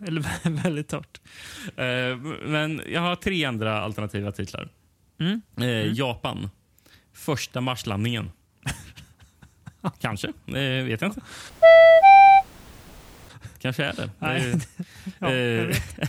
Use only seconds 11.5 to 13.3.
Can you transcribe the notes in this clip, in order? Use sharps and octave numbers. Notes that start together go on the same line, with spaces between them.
E5
G5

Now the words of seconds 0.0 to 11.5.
Eller väldigt torrt. Eh, men jag har tre andra alternativa titlar. Mm. Eh, Japan. Första marslandningen. Kanske. Eh, vet jag inte.